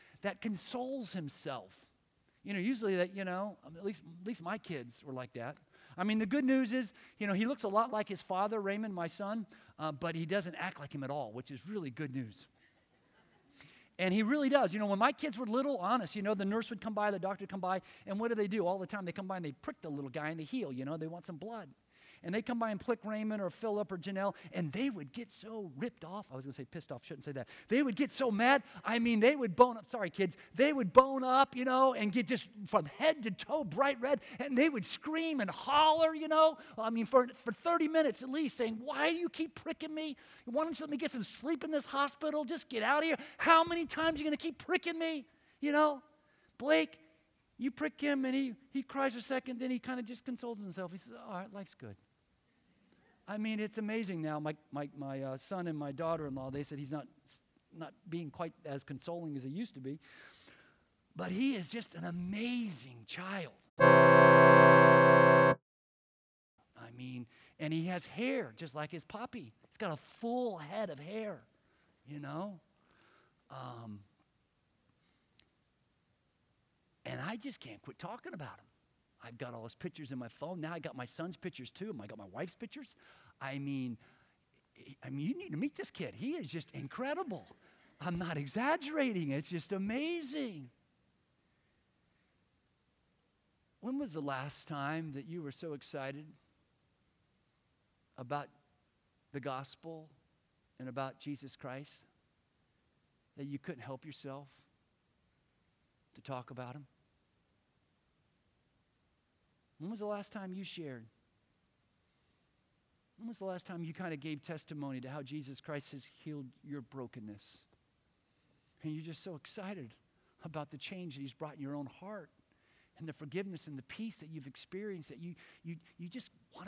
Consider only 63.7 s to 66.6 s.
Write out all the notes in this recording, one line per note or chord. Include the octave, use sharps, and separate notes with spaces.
C3 E3 C5 C#5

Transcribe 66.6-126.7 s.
I mean, and he has hair just like his puppy. He's got a full head of hair, you know? Um, and I just can't quit talking about him. I've got all his pictures in my phone. Now I got my son's pictures too. I got my wife's pictures. I mean, I mean, you need to meet this kid. He is just incredible. I'm not exaggerating, it's just amazing. When was the last time that you were so excited about the gospel and about Jesus Christ that you couldn't help yourself to talk about him? When was the last time you shared when was the last time you kind of gave testimony to how Jesus Christ has healed your brokenness? And you're just so excited about the change that He's brought in your own heart and the forgiveness and the peace that you've experienced that you, you, you just want